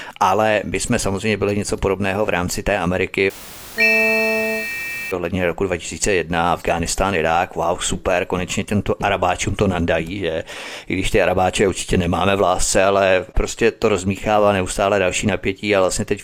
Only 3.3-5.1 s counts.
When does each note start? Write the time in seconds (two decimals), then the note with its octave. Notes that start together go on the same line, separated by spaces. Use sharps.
3.78 A3 A#6 D7 E7